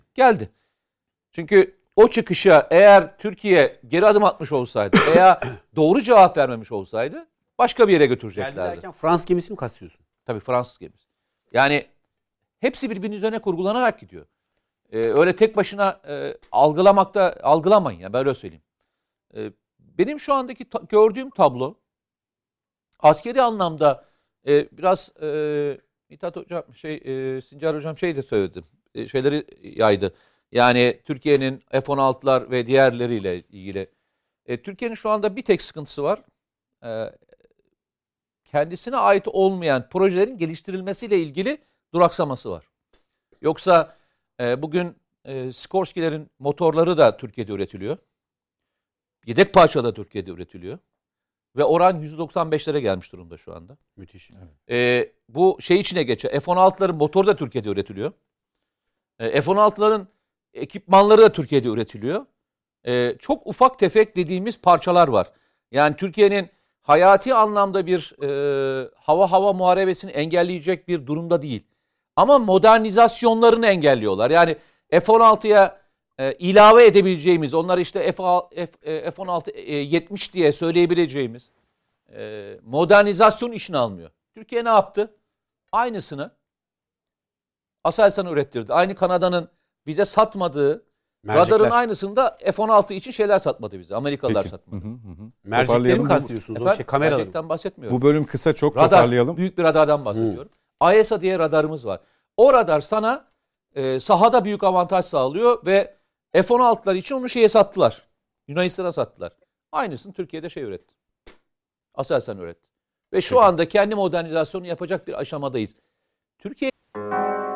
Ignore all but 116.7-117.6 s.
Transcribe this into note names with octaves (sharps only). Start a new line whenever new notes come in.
G#2
G3 C4 F#4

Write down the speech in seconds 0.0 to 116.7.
Geldi. Çünkü o çıkışa eğer Türkiye geri adım atmış olsaydı veya doğru cevap vermemiş olsaydı başka bir yere Geldi götüreceklerdi. derken Fransız gemisini mi kastediyorsun? Tabii Fransız gemisi. Yani hepsi birbirinin üzerine kurgulanarak gidiyor. Ee, öyle tek başına e, algılamakta algılamayın ya ben öyle söyleyeyim. Ee, benim şu andaki ta- gördüğüm tablo askeri anlamda e, biraz e, Mithat hocam şey e, Sincar hocam şey de söyledi. E, şeyleri yaydı. Yani Türkiye'nin F-16'lar ve diğerleriyle ilgili. E, Türkiye'nin şu anda bir tek sıkıntısı var. E, kendisine ait olmayan projelerin geliştirilmesiyle ilgili duraksaması var. Yoksa e, bugün e, Skorsky'lerin motorları da Türkiye'de üretiliyor. Yedek parça da Türkiye'de üretiliyor. Ve oran %95'lere gelmiş durumda şu anda. Müthiş. E, bu şey içine geçiyor. F-16'ların motoru da Türkiye'de üretiliyor. E, F-16'ların ekipmanları da Türkiye'de üretiliyor. E, çok ufak tefek dediğimiz parçalar var. Yani Türkiye'nin hayati anlamda bir e, hava hava muharebesini engelleyecek bir durumda değil. Ama modernizasyonlarını engelliyorlar. Yani F-16'ya e, ilave edebileceğimiz, onları işte F, F, e, F-16 e, 70 diye söyleyebileceğimiz e, modernizasyon işini almıyor. Türkiye ne yaptı? Aynısını Aselsan'a ürettirdi. Aynı Kanada'nın bize satmadığı Mercekler. radarın aynısını da F-16 için şeyler satmadı bize. Amerikalılar Peki. satmadı. Mercekleri Toparlayalım. mi kastediyorsunuz? O Efendim, şey kameraları. mı? gerçekten bahsetmiyorum. Bu bölüm kısa çok Radar, toparlayalım. büyük bir radardan bahsediyorum. AESA diye radarımız var. O radar sana e, sahada büyük avantaj sağlıyor ve F-16'lar için onu şeye sattılar. Yunanistan'a sattılar. Aynısını Türkiye'de şey üretti. Aselsan üretti. Ve şu anda kendi modernizasyonu yapacak bir aşamadayız. Türkiye